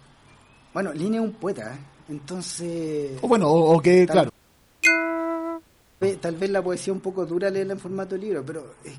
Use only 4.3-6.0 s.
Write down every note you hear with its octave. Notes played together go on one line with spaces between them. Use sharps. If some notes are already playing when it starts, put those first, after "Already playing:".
E4 F#6 C7 D#7